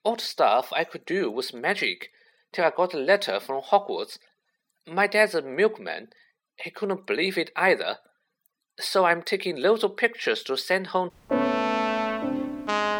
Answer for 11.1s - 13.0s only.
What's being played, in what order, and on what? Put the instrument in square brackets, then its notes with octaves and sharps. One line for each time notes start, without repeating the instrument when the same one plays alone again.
[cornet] A3 [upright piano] B3 C#4
[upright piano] C4 D4
[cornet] G#3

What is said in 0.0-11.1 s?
odd stuff I could do was magic till I got a letter from Hogwarts my dad's a milkman. He couldn't believe it either. So I'm taking loads of pictures to send home